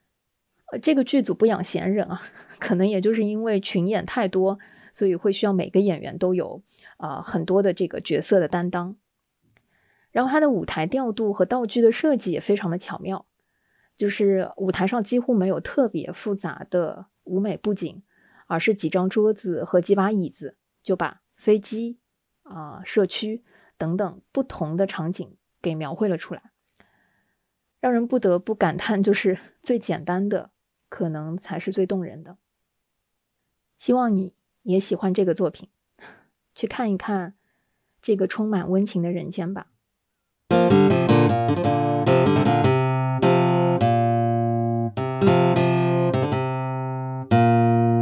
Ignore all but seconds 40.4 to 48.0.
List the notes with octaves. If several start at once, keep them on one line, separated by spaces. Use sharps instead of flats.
F3 A#3
D3 G3
C3 F3
A#2 D3
A#2
D3
F3
A#2 D3
C3 F3
D3 G3
C3
A#2 D3
C3
C3 F3
A#2
C3
G3
C3 F3
C3 F3
C3
D3
C3
A#2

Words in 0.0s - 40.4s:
呃，这个剧组不养闲人啊，可能也就是因为群演太多，所以会需要每个演员都有啊很多的这个角色的担当。然后它的舞台调度和道具的设计也非常的巧妙，就是舞台上几乎没有特别复杂的舞美布景，而是几张桌子和几把椅子就把飞机、啊社区等等不同的场景给描绘了出来，让人不得不感叹，就是最简单的可能才是最动人的。希望你也喜欢这个作品，去看一看这个充满温情的人间吧。